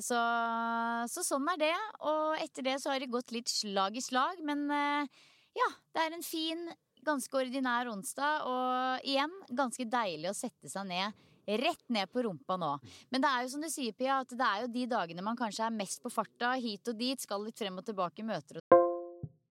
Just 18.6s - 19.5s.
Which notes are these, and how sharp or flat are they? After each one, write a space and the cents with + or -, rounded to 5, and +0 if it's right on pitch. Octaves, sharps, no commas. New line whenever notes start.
F4 -15 C5 +0